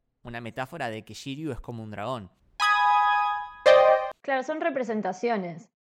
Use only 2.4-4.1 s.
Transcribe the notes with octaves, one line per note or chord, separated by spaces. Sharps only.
G#5 B5 D#6 G#6
C5 D5 D#5 G5